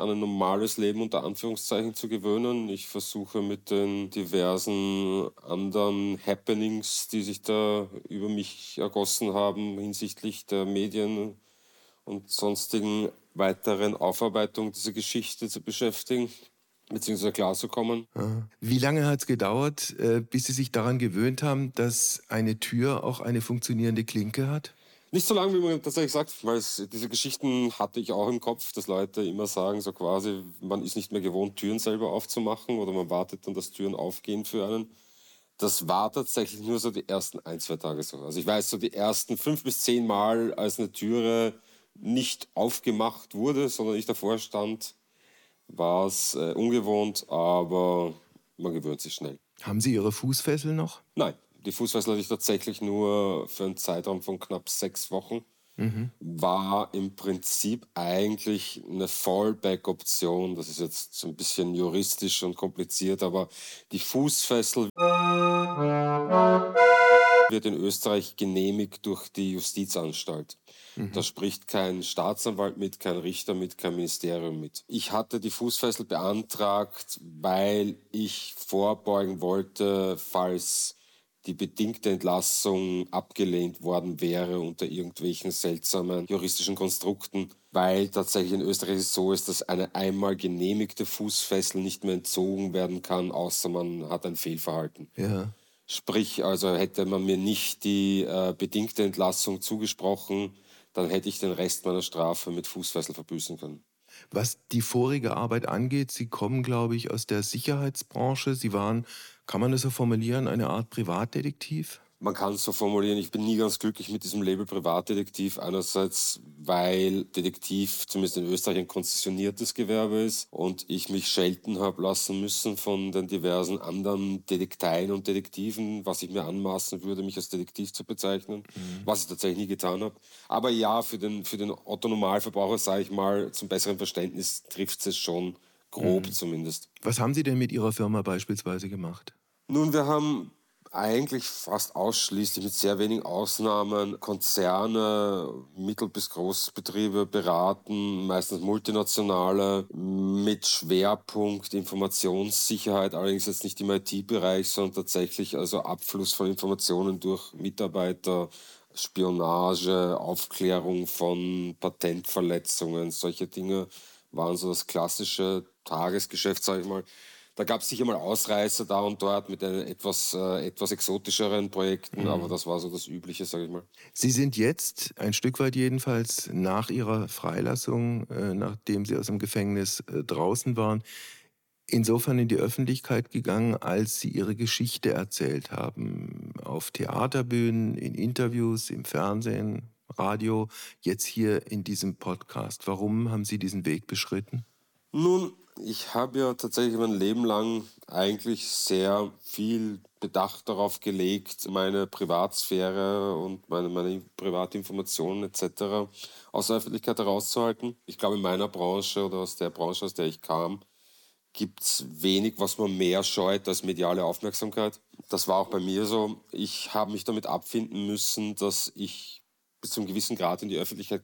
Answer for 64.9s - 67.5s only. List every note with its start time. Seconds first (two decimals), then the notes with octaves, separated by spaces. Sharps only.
64.98 F3 D#6
65.75 D3
66.28 F#3 A3
66.76 B4 F5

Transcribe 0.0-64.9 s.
an ein normales Leben unter Anführungszeichen zu gewöhnen. Ich versuche mit den diversen anderen Happenings, die sich da über mich ergossen haben hinsichtlich der Medien und sonstigen weiteren Aufarbeitung dieser Geschichte zu beschäftigen beziehungsweise klarzukommen. Wie lange hat es gedauert, äh, bis Sie sich daran gewöhnt haben, dass eine Tür auch eine funktionierende Klinke hat? Nicht so lange, wie man tatsächlich sagt, weil es, diese Geschichten hatte ich auch im Kopf, dass Leute immer sagen, so quasi, man ist nicht mehr gewohnt, Türen selber aufzumachen oder man wartet dann, dass Türen aufgehen für einen. Das war tatsächlich nur so die ersten ein, zwei Tage so. Also ich weiß so die ersten fünf bis zehn Mal, als eine Türe nicht aufgemacht wurde, sondern ich davor stand, war es äh, ungewohnt, aber man gewöhnt sich schnell. Haben Sie Ihre Fußfessel noch? Nein, die Fußfessel hatte ich tatsächlich nur für einen Zeitraum von knapp sechs Wochen. Mhm. War im Prinzip eigentlich eine Fallback-Option. Das ist jetzt so ein bisschen juristisch und kompliziert, aber die Fußfessel